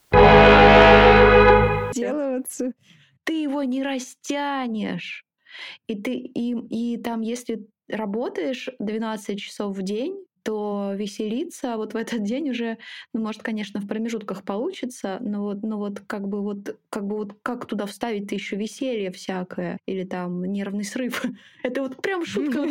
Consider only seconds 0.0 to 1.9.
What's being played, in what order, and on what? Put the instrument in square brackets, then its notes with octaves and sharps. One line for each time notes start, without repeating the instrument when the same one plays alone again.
[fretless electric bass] G#1 [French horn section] D2 [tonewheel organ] G#4 B4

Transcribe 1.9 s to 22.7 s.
Выделываться. Ты его не растянешь. И ты и, и там, если работаешь 12 часов в день, то веселиться вот в этот день уже, ну, может, конечно, в промежутках получится, но вот, но вот как бы вот, как бы вот как туда вставить-то еще веселье всякое или там нервный срыв. Это вот прям шутка вот